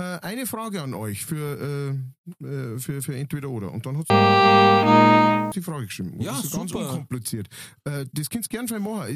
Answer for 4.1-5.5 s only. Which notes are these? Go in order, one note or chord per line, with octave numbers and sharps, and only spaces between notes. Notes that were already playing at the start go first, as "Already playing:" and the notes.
Already playing: G#2 G3 A#3 G4
G#2 G3 A#3
A#2 G#3 D#4